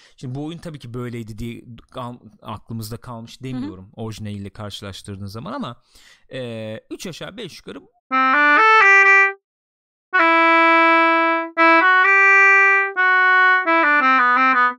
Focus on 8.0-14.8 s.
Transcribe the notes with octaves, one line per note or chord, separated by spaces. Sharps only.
C4
D4
A4
G4
G4
F#4
E4
E4
F#4
G4
F#4
E4
D4
C4
B3
C4
B3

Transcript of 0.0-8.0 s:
Şimdi bu oyun tabii ki böyleydi diye aklımızda kalmış demiyorum orijinaliyle karşılaştırdığın zaman ama 3 aşağı 5 yukarı